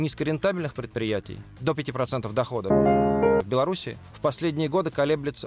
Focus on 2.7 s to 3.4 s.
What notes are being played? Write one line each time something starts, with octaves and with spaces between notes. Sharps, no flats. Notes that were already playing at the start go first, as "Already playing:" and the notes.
Already playing: D#2 C#3 G#3 F4 D#5
F5
A#4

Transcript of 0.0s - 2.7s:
низкорентабельных предприятий до 5% дохода